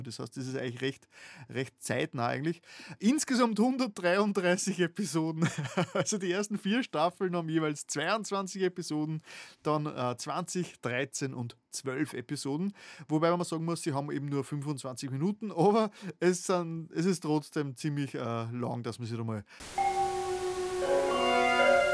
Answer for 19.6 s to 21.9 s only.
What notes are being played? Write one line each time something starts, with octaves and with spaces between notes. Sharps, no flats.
F#4 G5
F2 C#3 E3 G4 C#5
B3 F5 C#6
C#5 D5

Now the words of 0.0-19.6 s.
Das heißt, das ist eigentlich recht, recht zeitnah eigentlich. Insgesamt 133 Episoden. Also die ersten vier Staffeln haben jeweils 22 Episoden, dann äh, 20, 13 und 12 Episoden. Wobei man sagen muss, sie haben eben nur 25 Minuten, aber es, sind, es ist trotzdem ziemlich äh, lang, dass man sich da mal